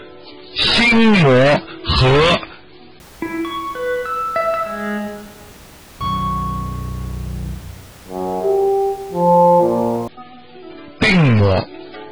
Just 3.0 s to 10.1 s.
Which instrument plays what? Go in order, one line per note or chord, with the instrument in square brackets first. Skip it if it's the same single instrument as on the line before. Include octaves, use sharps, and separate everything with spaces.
[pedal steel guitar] E4
C#6
B4
E6
E5
E6
G#3
[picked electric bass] B1 F#2 [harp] C#6
[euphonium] F#2
G4
F3
A#2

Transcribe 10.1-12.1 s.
病魔。